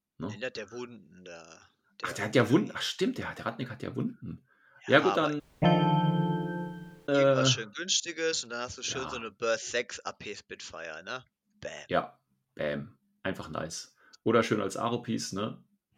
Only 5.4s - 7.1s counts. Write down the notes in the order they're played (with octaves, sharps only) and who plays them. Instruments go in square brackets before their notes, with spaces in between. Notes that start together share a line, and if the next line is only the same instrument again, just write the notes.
[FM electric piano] D3 D#3 F3 A4 G6